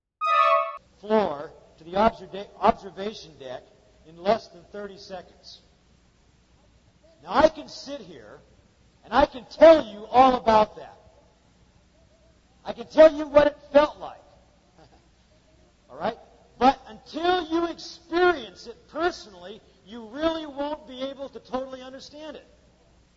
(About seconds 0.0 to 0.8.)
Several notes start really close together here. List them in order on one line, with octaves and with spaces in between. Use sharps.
D#6 E5 D5 E6 C#6